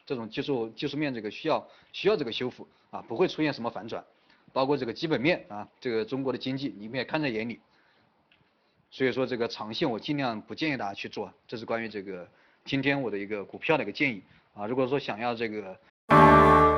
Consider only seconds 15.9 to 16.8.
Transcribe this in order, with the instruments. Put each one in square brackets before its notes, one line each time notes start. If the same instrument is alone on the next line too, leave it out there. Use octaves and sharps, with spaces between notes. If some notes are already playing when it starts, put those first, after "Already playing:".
[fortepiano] D#2 [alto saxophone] D3 [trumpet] A3 [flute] D6